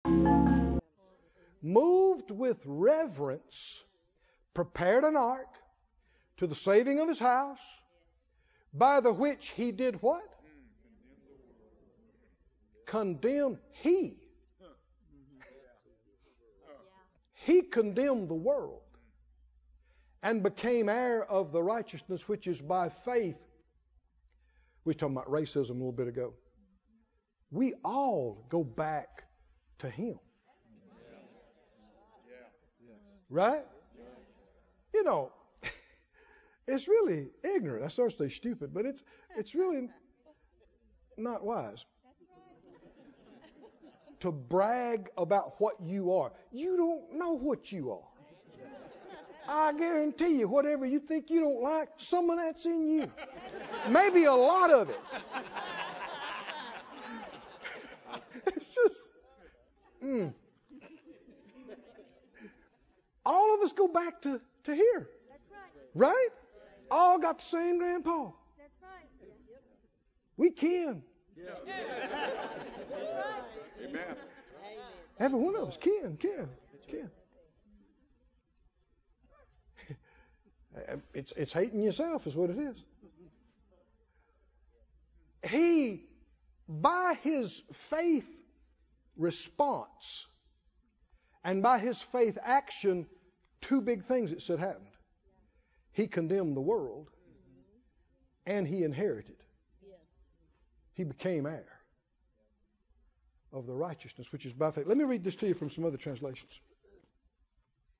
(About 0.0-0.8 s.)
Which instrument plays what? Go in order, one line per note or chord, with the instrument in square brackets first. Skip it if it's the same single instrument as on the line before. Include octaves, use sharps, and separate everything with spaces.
[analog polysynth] C#2 C#3 F3 A#3 [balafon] C4 E4
[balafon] C#4
C4